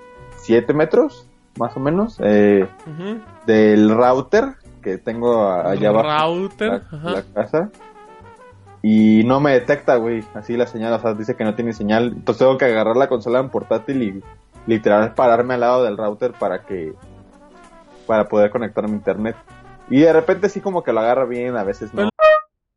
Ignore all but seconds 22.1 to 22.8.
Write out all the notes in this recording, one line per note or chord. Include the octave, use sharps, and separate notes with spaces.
D#5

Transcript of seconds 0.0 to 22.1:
¿Siete metros? Más o menos, eh, del router que tengo allá abajo Router, la, la casa. Y no me detecta, güey, así la señal, o sea, dice que no tiene señal. Entonces tengo que agarrar la consola en portátil y literal pararme al lado del router para que para poder conectarme a internet. Y de repente sí como que lo agarra bien, a veces Pero no.